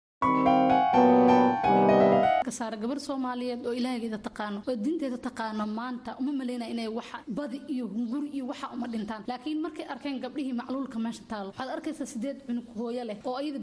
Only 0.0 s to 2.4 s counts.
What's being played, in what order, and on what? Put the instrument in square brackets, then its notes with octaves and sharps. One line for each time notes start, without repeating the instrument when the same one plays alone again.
[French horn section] D#3 G3 C4 [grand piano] B5 C#6
[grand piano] F5 G5
F#5 G#5
[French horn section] A#2 F#3 B3 [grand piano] G5 A5
[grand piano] G5 A5
[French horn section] C3 D#3 G3 B3 [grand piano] F#5 G#5
[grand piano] D#5
E5
F5
F#5